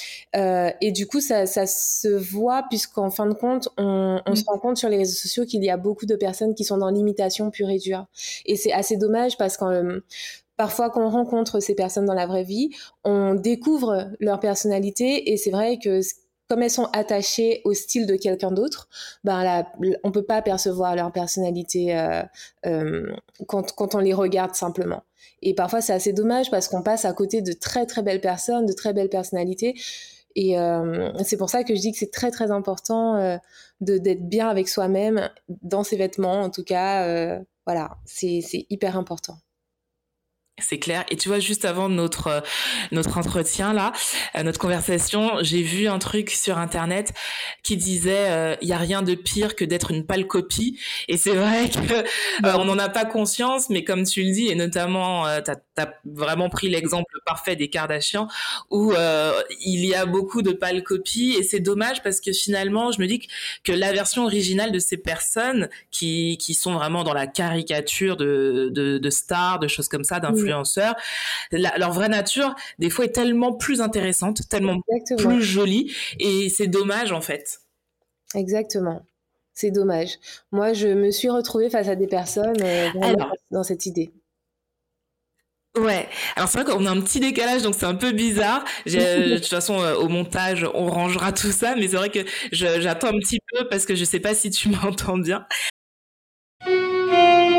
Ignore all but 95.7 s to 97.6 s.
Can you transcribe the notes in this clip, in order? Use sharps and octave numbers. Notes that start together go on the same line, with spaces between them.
F#4
F4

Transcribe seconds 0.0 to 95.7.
et du coup ça, ça se voit puisqu'en fin de compte on, on se mm. rend compte sur les réseaux sociaux qu'il y a beaucoup de personnes qui sont dans l'imitation pure et dure. Et c'est assez dommage parce que parfois quand on rencontre ces personnes dans la vraie vie, on découvre leur personnalité et c'est vrai que comme elles sont attachées au style de quelqu'un d'autre, ben là, on peut pas percevoir leur personnalité euh, euh, quand, quand on les regarde simplement. Et parfois c'est assez dommage parce qu'on passe à côté de très très belles personnes, de très belles personnalités. Et euh, c'est pour ça que je dis que c'est très très important euh, de d'être bien avec soi-même dans ses vêtements. En tout cas, euh, voilà, c'est hyper important. C'est clair. Et tu vois, juste avant notre euh, notre entretien là, euh, notre conversation, j'ai vu un truc sur internet qui disait euh, il y a rien de pire que d'être une pâle copie. Et c'est vrai que on n'en a pas conscience, mais comme tu le dis, et notamment tu as, vraiment pris l'exemple parfait des Kardashians où il y a beaucoup de pâles copies et c'est dommage parce que finalement, je me dis que, que la version originale de ces personnes qui qui sont vraiment dans la caricature de de, de stars, de choses comme ça, d'un influenceurs, leur vraie nature, des fois, est tellement plus intéressante, tellement plus jolie, et c'est dommage en fait. Exactement. C'est dommage. Moi, je me suis retrouvée face à des personnes euh, dans cette idée. Ouais, alors c'est vrai qu'on a un petit décalage, donc c'est un peu bizarre. de toute façon, euh, au montage, on rangera tout ça, mais c'est vrai que j'attends un petit peu parce que je sais pas si tu m'entends bien.